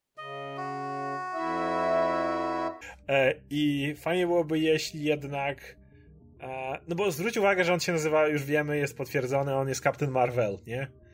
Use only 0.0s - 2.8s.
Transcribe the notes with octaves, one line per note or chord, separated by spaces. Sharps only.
C#3 D#5
F#4
F2 E4 E5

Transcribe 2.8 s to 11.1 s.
e, i fajnie byłoby jeśli jednak e, no bo zwróć uwagę, że on się nazywa, już wiemy, jest potwierdzony, on jest Captain Marvel, nie?